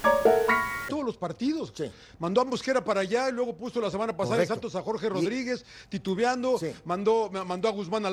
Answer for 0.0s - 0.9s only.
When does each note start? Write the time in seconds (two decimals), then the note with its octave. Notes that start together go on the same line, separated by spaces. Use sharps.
0.04 C#5 D5 A#5 D6 G#6
0.25 A4 A#4 E5 F#5
0.48 B5 C#6 F6 A#6 B6 C#7